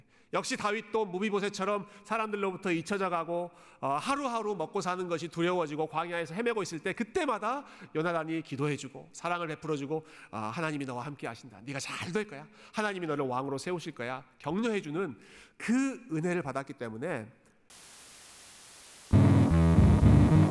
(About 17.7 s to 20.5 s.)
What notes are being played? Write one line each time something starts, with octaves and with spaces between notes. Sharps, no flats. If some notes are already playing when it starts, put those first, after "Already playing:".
G2 A#2 C#3
E2
C2 F2 G#2 D#3
C#2 G2 A#2 D3
G2 D#3